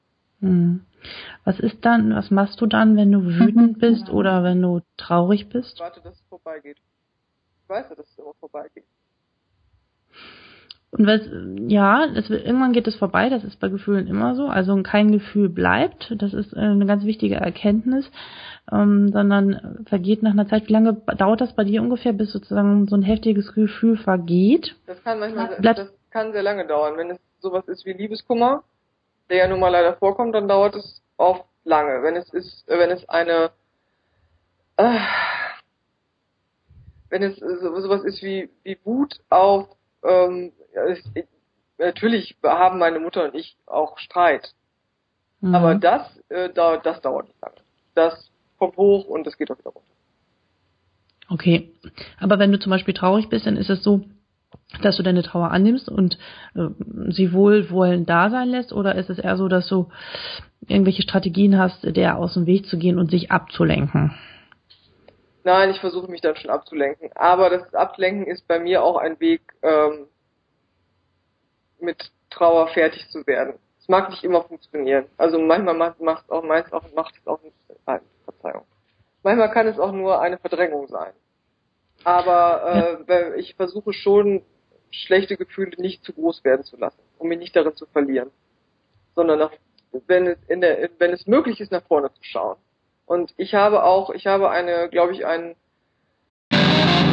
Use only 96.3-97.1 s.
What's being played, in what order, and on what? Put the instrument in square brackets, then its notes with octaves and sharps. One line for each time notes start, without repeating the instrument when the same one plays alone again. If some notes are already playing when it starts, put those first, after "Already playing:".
[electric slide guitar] F2 D3 G3 B3 D4
D#4
F4